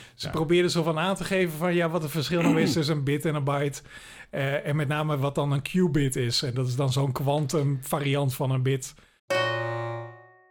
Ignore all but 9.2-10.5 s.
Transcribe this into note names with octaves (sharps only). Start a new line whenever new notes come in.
A#2 F#4 C#5 D#5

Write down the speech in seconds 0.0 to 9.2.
Ze probeerden zo van aan te geven van ja, wat het verschil nou is tussen een bit en een byte. en met name wat dan een qubit is. En dat is dan zo'n quantum variant van een bit.